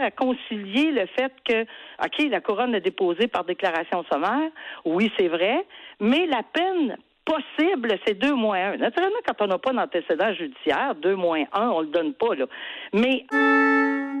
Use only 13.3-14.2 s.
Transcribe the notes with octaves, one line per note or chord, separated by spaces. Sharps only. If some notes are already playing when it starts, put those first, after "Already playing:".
C#4 A4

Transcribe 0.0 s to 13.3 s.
à concilier le fait que, OK, la couronne est déposée par déclaration sommaire. Oui, c'est vrai. Mais la peine possible, c'est deux moins un. Naturellement, quand on n'a pas d'antécédent judiciaire, deux moins un, on le donne pas, là. Mais